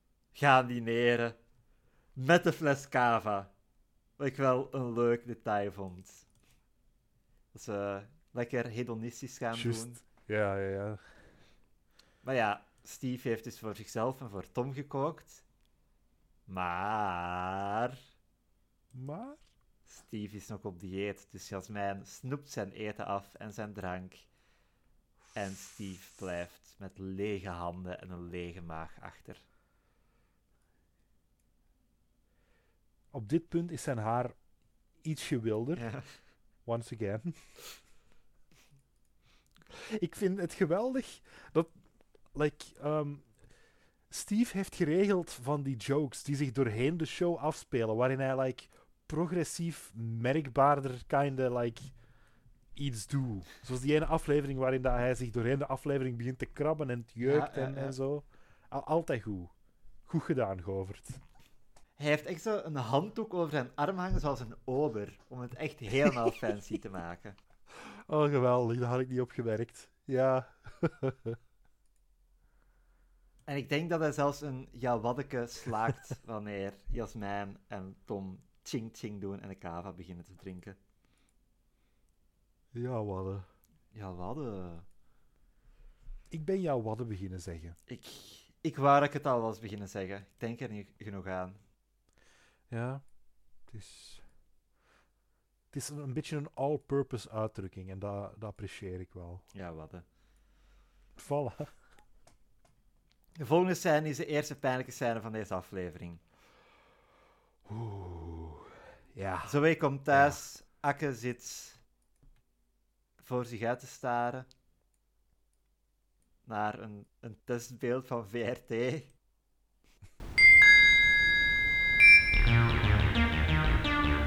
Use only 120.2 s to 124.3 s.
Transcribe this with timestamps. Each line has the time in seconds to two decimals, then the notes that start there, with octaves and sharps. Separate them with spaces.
120.38 C7
120.62 G#6
122.00 D7
122.33 D1
122.47 A#2
122.69 D2
122.83 G#2
122.99 D2
123.15 A#3
123.32 D#2
123.48 D#3
123.64 A1
123.84 D4
124.04 D2